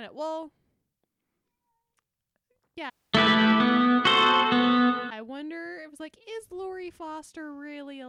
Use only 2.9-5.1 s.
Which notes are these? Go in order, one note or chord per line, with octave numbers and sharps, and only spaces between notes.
A3 E4 G4 B4
B3
F#4 A4 C5
B3